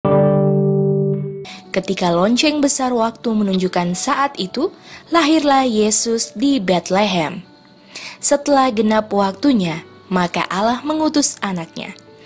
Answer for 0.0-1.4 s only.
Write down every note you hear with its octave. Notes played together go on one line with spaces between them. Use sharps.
D3 G3 G4